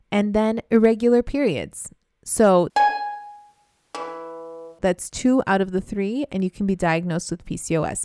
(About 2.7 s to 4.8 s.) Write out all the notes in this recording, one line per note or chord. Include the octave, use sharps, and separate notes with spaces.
G#5
E3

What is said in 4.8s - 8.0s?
that's two out of the three, and you can be diagnosed with PCOS.